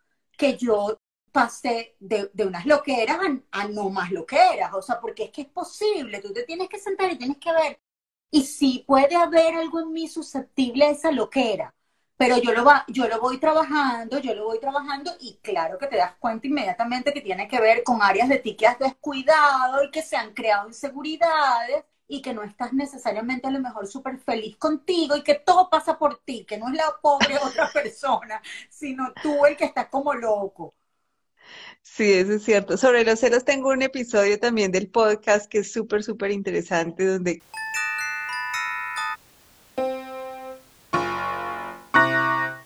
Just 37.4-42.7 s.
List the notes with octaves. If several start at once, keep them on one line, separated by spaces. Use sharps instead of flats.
A5 A6
D#6 F#6 A6 A#6 D7 E7
F#6 C7
B5 A6
E6 F6 A#6 C7 C#7 D#7
A5 D#6 F#6 A6
C4
F#1 F4 C#6
C3 E4 A#5 C#6 F#6 A#6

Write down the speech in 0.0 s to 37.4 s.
que yo pasé de, unas loqueras a, a, no más loqueras. O sea, porque es que es posible, tú te tienes que sentar y tienes que ver. Y sí puede haber algo en mí susceptible a esa loquera, pero yo lo, va, yo lo voy trabajando, yo lo voy trabajando y claro que te das cuenta inmediatamente que tiene que ver con áreas de ti que has descuidado y que se han creado inseguridades y que no estás necesariamente a lo mejor súper feliz contigo y que todo pasa por ti, que no es la pobre otra persona, sino tú el que está como loco. Sí, eso es cierto. Sobre los celos tengo un episodio también del podcast que es súper, súper interesante, donde